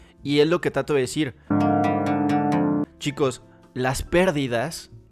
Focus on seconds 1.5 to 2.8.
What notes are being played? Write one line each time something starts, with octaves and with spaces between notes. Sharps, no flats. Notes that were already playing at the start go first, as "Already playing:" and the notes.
Already playing: F2 G#2 D3
A#3
G3
D3
D3
F2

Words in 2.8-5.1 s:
Chicos, las pérdidas,